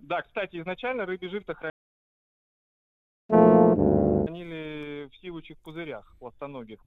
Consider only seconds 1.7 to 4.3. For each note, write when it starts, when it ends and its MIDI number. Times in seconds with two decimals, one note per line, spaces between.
3.32 3.72 35
3.32 3.72 53
3.32 3.72 57
3.32 3.72 58
3.76 4.23 32
3.76 4.23 38
3.76 4.23 43